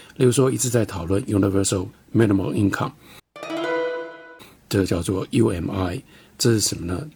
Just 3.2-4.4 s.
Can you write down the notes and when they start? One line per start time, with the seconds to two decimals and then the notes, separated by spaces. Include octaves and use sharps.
3.36 D5
3.43 D#5
3.50 E4
3.57 F4
3.64 B4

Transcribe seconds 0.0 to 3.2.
例如说，一直在讨论 universal minimum income，